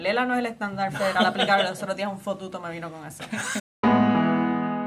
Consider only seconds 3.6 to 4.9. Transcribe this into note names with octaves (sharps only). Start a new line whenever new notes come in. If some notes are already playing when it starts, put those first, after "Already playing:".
A2 G#3 B3
E3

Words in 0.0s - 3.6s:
el ELA no es el estándar federal aplicable. Los otros un fotuto me vino con eso.